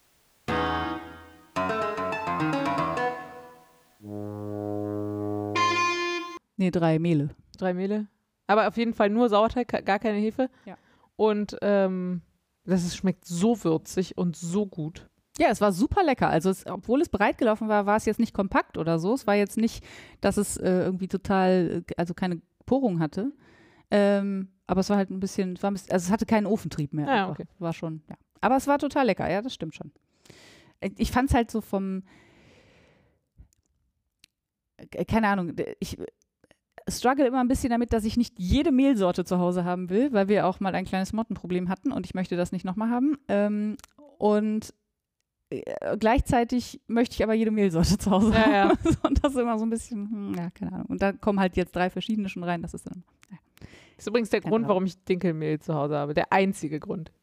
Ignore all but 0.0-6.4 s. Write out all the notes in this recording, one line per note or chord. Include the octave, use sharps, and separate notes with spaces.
E2 C#4 D#4
F#2
A3
G#3
F#2
A5
F2
D#3
C#4
G2
E2
B3
G#2
F4 C6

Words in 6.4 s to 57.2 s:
Nee, drei Mehle. Drei Mehle. Aber auf jeden Fall nur Sauerteig, gar keine Hefe. Ja. Und ähm, das ist, schmeckt so würzig und so gut. Ja, es war super lecker. Also es, obwohl es breit gelaufen war, war es jetzt nicht kompakt oder so. Es war jetzt nicht, dass es äh, irgendwie total, äh, also keine Porung hatte. Ähm, aber es war halt ein bisschen, es war ein bisschen, also es hatte keinen Ofentrieb mehr. Ah, einfach. okay. War schon, ja. Aber es war total lecker, ja, das stimmt schon. Äh, Ich fand es halt so vom, äh, keine Ahnung, ich struggle immer ein bisschen damit, dass ich nicht jede Mehlsorte zu Hause haben will, weil wir auch mal ein kleines Mottenproblem hatten und ich möchte das nicht nochmal haben. Ähm, und äh, gleichzeitig möchte ich aber jede Mehlsorte zu Hause Ja, ja. haben. Und das ist immer so ein bisschen, hm, ja, keine Ahnung. Und da kommen halt jetzt drei verschiedene schon rein. Das ist dann Das ist übrigens der Grund, Genau. warum ich Dinkelmehl zu Hause habe. Der einzige Grund.